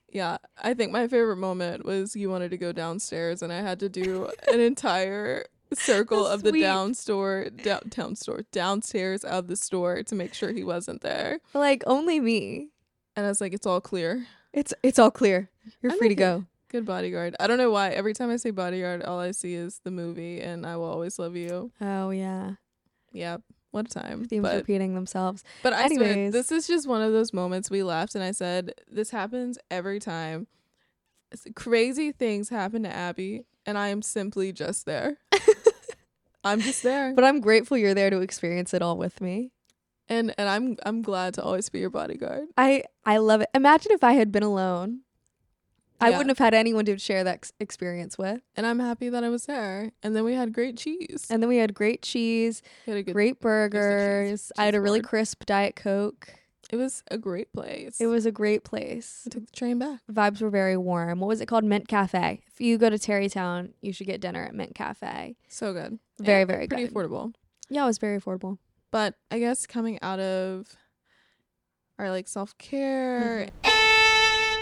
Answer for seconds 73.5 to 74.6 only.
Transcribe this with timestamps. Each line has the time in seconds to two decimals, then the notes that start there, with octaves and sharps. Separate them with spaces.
73.65 A4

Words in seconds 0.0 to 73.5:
Yeah, I think my favorite moment was you wanted to go downstairs, and I had to do an entire circle A of the down store, down store, downstairs of the store to make sure he wasn't there. Like only me. And I was like, "It's all clear. It's it's all clear. You're I'm free to go. Good bodyguard." I don't know why. Every time I say bodyguard, all I see is the movie, and I will always love you. Oh yeah. Yep. What a time. Themes But repeating themselves. But I swear, this is just one of those moments we laughed and I said, This happens every time. Crazy things happen to Abby, and I am simply just there. I'm just there. But I'm grateful you're there to experience it all with me. and and I'm I'm glad to always be your bodyguard. I I love it. Imagine if I had been alone. I wouldn't have had anyone to share that ex- experience with. And I'm happy that I was there. And then we had great cheese. And then we had great cheese, We had a good great cheese- burgers. I had a really board. crisp diet coke. it was a great place. It was a great place. I took the train back. Vibes were very warm. What was it called? Mint Cafe. If you go to Tarrytown, you should get dinner at Mint Cafe. So good. Very, And very pretty good. affordable. Yeah, it was very affordable. But I guess coming out of our like self care Mhm.